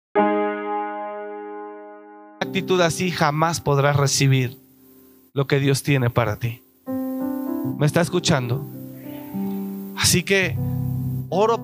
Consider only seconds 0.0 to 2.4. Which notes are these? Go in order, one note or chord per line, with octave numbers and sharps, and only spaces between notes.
G#3 D#4 G#4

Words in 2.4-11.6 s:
actitud así jamás podrás recibir lo que Dios tiene para ti. ¿Me está escuchando? Así que oro